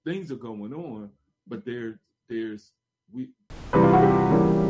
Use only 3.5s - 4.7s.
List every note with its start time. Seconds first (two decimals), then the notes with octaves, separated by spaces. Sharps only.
3.73 C3 E3 G3 B4
3.83 F4
3.93 F#4
4.02 G4
4.31 C#3 E3 G3 A#3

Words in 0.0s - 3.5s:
things are going on, but there there's we